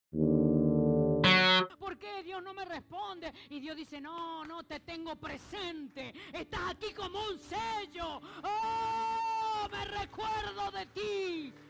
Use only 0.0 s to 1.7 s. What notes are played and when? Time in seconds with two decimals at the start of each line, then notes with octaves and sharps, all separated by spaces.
0.14 D#2 D3
1.24 F#3